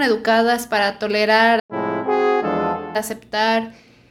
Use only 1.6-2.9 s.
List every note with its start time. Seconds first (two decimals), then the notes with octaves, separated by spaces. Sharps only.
1.71 A2 C3 F3 G#3 E4
2.05 C4 F#4 G#4
2.42 E2 F3 G#3 D4 A4